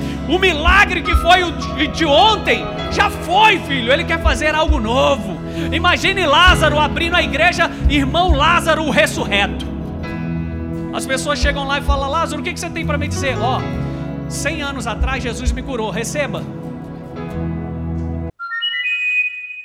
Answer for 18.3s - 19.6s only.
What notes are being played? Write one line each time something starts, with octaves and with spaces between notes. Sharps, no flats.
F6
A#6
F#7
B6
D#7